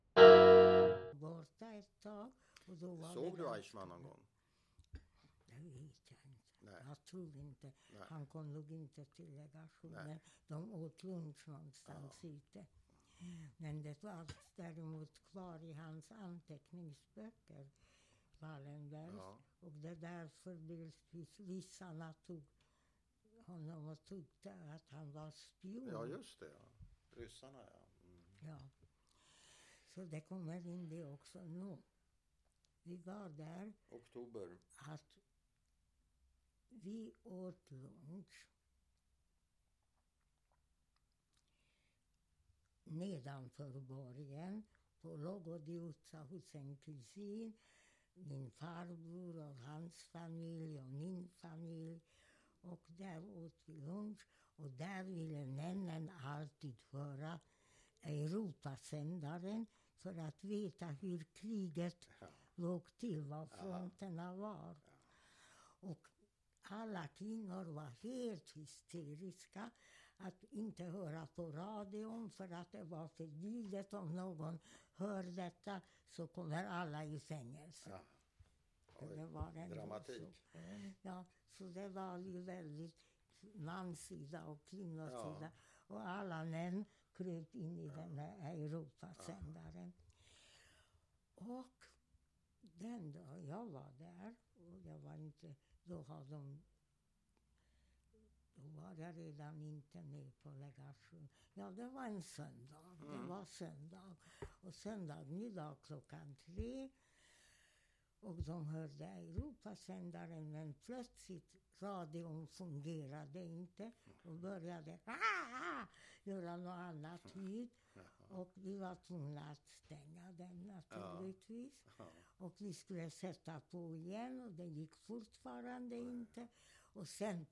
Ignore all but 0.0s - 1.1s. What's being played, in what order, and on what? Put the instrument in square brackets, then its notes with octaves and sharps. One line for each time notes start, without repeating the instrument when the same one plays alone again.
[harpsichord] F#2 A#3 E4 A#5 B5